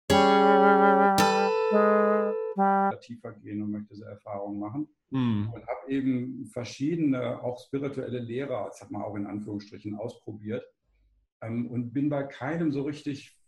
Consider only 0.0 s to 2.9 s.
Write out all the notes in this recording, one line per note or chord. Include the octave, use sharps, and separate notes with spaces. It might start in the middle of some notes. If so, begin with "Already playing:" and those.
G3 C#4 G#4 C#5
A4 B4
G#3
G3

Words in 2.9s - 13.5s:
da tiefer gehen und möchte diese Erfahrungen machen. Mhm. Und habe eben verschiedene, auch spirituelle Lehrer, das hat man auch in Anführungsstrichen ausprobiert ähm, und bin bei keinem so richtig